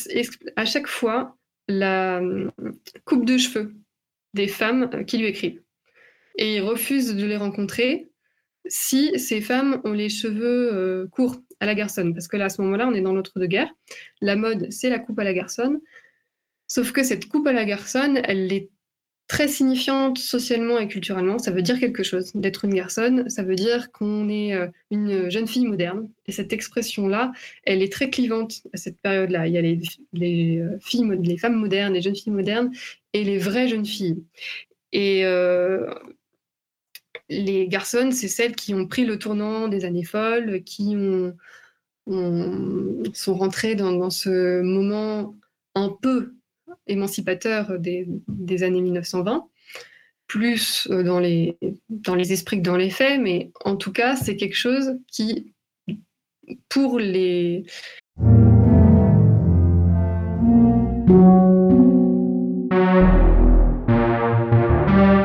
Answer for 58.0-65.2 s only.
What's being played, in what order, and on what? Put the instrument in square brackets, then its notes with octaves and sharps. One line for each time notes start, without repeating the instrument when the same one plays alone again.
[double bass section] E2 A2 G3 A#3
C2 F2 D#3 G3 A3 B3
C2 A2
F2
F3 A3
B1 A#3
[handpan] F#3 F#4
B3 C4
[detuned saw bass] F#3
E1
A#2
A#2
D2
G3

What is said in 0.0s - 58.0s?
à chaque fois la euh, coupe de cheveux des femmes euh, qui lui écrivent. Et il refuse de les rencontrer si ces femmes ont les cheveux euh, courts à la garçonne. Parce que là, à ce moment-là, on est dans l'entre-deux-guerres. La mode, c'est la coupe à la garçonne. Sauf que cette coupe à la garçonne, elle est très signifiante socialement et culturellement. Ça veut dire quelque chose. D'être une garçonne, ça veut dire qu'on est euh, une jeune fille moderne. Et cette expression-là, elle est très clivante à cette période-là. Il y a les, euh, filles, les femmes modernes, les jeunes filles modernes et les vraies jeunes filles. Et euh, les garçons, c'est celles qui ont pris le tournant des années folles, qui ont, sont rentrées dans, dans, ce moment un peu émancipateur des, années 1920, plus euh, dans les, dans les esprits que dans les faits, mais en tout cas, c'est quelque chose qui, pour les,